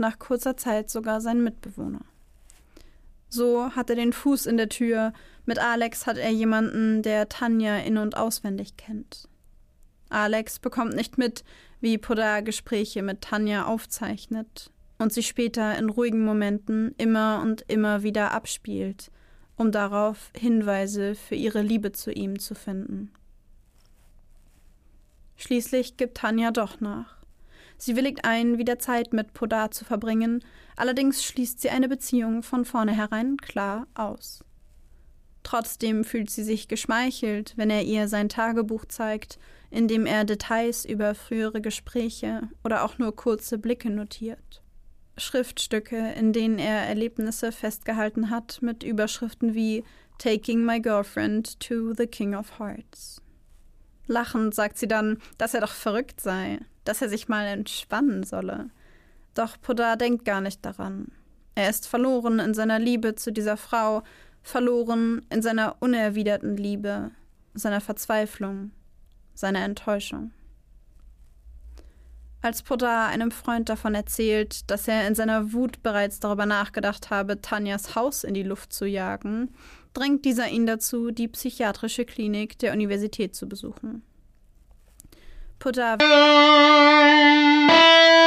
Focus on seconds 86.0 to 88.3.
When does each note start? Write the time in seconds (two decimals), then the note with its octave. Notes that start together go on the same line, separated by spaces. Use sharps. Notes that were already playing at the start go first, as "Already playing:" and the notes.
Already playing: D4
87.69 E4